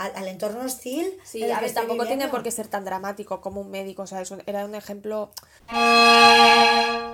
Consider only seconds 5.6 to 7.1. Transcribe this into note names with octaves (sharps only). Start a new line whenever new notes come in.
A#3 G#5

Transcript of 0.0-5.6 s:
al entorno hostil. Sí, a ver, tampoco tiene viviendo. por qué ser tan dramático como un médico, o sea, es un- era un ejemplo...